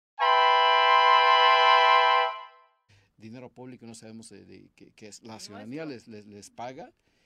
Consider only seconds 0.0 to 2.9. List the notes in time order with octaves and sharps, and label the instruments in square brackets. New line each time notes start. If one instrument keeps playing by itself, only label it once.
[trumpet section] B4 E5 G5 A5 B5 C6